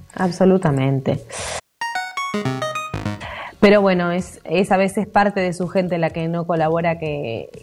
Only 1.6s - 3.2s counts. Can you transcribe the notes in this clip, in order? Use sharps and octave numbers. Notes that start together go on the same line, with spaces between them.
A#5
F#5
C#6
G#3
C3
D#5
D#6
G#1
G#2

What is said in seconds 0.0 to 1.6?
Absolutamente.